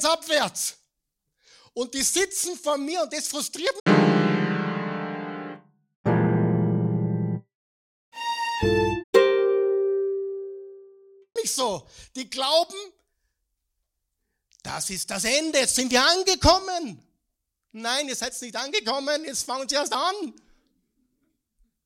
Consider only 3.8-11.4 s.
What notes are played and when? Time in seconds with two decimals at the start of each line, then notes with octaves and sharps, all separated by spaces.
3.86 D3 D#3 F3 G3 G#3
6.06 A#2 E3 F3 G3 G#3 A#3
8.16 A#5
8.62 A#1 G2 G3 E4 F4 A4 A5
9.14 G4 A#4 C5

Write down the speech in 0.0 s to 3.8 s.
abwärts. Und die sitzen vor mir und das frustriert